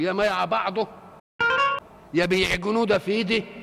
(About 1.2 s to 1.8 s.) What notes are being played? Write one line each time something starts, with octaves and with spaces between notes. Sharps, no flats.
A#4
C5
C#5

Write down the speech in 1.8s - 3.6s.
يا بيعجنوه ده في إيده